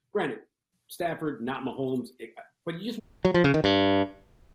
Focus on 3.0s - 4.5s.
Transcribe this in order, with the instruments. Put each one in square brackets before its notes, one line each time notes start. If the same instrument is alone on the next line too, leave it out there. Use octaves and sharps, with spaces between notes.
[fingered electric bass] F#3
F3
C#3
D#3
G2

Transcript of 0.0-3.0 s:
Granted, Stafford, not Mahomes, but you just